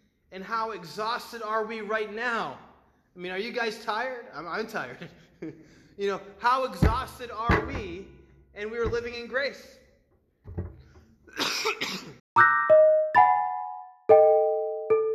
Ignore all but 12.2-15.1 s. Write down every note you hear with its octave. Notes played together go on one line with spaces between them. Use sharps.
A#5 D6 E6 F#6 G6 A#6
D#5
F#5 G#5 B5 A6
A4 D#5 G5
A4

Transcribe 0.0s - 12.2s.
And how exhausted are we right now? I mean, are you guys tired? I'm, I'm tired. you know, how exhausted are we? And we are living in grace.